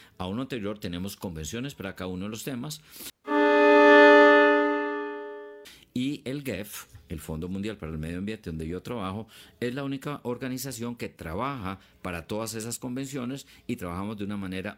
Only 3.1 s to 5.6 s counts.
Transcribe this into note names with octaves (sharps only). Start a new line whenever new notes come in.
D4 G#4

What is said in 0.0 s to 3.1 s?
A uno anterior tenemos convenciones para cada uno de los temas